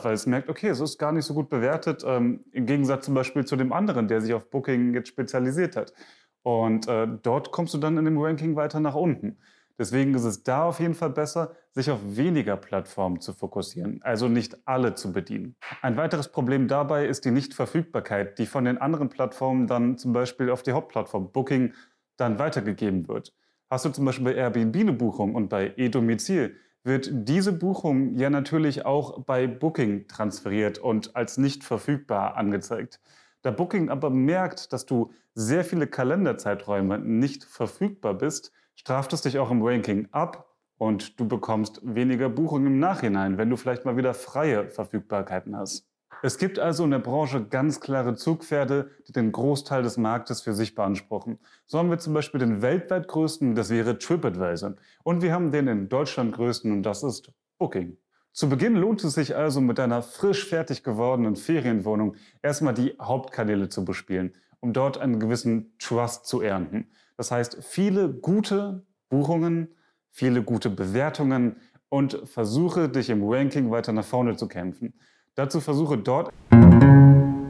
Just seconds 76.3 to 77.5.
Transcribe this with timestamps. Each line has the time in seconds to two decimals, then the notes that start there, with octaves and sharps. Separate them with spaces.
76.52 A#2
76.62 F2
76.72 A#2
76.81 C#3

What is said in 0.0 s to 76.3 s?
weil es merkt, okay, es ist gar nicht so gut bewertet, ähm, im Gegensatz zum Beispiel zu dem anderen, der sich auf Booking jetzt spezialisiert hat. Und äh, dort kommst du dann in dem Ranking weiter nach unten. Deswegen ist es da auf jeden Fall besser, sich auf weniger Plattformen zu fokussieren, also nicht alle zu bedienen. Ein weiteres Problem dabei ist die Nichtverfügbarkeit, die von den anderen Plattformen dann zum Beispiel auf die Hauptplattform Booking dann weitergegeben wird. Hast du zum Beispiel bei Airbnb eine Buchung und bei eDomizil, wird diese Buchung ja natürlich auch bei Booking transferiert und als nicht verfügbar angezeigt. Da Booking aber merkt, dass du sehr viele Kalenderzeiträume nicht verfügbar bist, straft es dich auch im Ranking ab und du bekommst weniger Buchungen im Nachhinein, wenn du vielleicht mal wieder freie Verfügbarkeiten hast. Es gibt also in der Branche ganz klare Zugpferde, die den Großteil des Marktes für sich beanspruchen. So haben wir zum Beispiel den weltweit größten, das wäre TripAdvisor. Und wir haben den in Deutschland größten und das ist Booking. Zu Beginn lohnt es sich also mit deiner frisch fertig gewordenen Ferienwohnung erstmal die Hauptkanäle zu bespielen, um dort einen gewissen Trust zu ernten. Das heißt, viele gute Buchungen, viele gute Bewertungen und versuche dich im Ranking weiter nach vorne zu kämpfen. Dazu versuche dort